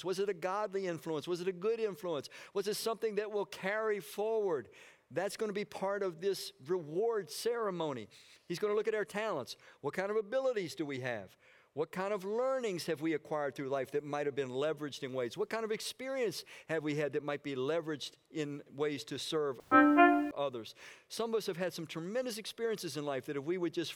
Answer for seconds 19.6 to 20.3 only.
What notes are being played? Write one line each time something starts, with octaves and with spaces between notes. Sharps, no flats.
C4 D4
F4